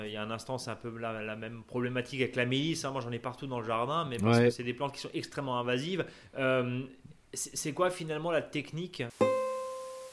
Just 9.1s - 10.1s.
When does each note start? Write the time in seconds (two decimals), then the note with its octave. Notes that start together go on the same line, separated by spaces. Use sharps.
9.21 C5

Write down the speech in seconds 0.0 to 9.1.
il y a un instant, c'est un peu la, même problématique avec la mélisse. Hein. moi, j'en ai partout dans le jardin, mais parce que c'est des plantes qui sont extrêmement invasives. Euh, c'est quoi finalement la technique?